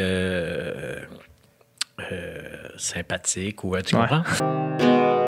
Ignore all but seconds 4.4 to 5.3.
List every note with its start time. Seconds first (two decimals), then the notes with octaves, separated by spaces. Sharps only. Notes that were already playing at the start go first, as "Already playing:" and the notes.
Already playing: C3 D#3 G3 D5
4.79 B2 G#3 B3